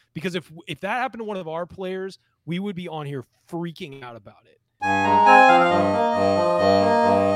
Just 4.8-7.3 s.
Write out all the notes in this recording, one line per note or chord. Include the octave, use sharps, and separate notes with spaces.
G2 G#5
G#3 A#5
C4 G#5
F3 F5
F5
G2 D#5
A#3
G2
F3
G2
A#3
G2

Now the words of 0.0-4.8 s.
Because if if that happened to one of our players, we would be on here freaking out about it.